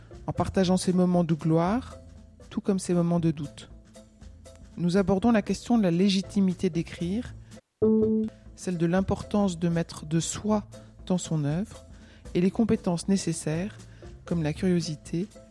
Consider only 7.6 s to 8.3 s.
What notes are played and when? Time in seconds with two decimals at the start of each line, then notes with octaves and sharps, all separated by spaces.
7.82 A3
8.02 A3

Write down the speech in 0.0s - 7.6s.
en partageant ses moments de gloire, tout comme ses moments de doute. Nous abordons la question de la légitimité d'écrire,